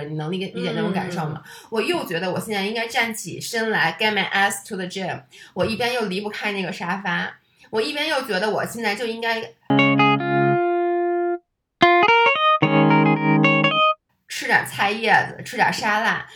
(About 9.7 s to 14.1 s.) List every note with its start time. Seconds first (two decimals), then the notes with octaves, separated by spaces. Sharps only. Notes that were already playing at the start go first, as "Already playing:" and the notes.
Already playing: C#3 G#3 C#4
9.79 C#5
9.99 G#4
10.20 F4
11.82 F4
12.03 G#4
12.08 A#4
12.26 C#5
12.35 D#5
12.62 D#3 G#3 C#4 C#5
12.90 A#4
13.06 G#4
13.16 A#4
13.44 C#5
13.64 C#5
13.71 D#5